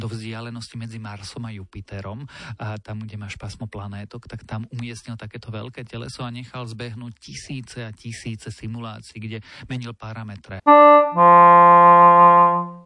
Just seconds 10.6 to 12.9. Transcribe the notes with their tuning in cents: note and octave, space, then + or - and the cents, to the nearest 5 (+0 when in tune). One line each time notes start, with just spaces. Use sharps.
D4 +5
F3 -10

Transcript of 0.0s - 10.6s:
vzdialenosti medzi Marsom a Jupiterom. A tam, kde máš pasmo planétok, tak tam umiestnil takéto veľké teleso a nechal zbehnúť tisíce a tisíce simulácií, kde menil parametre,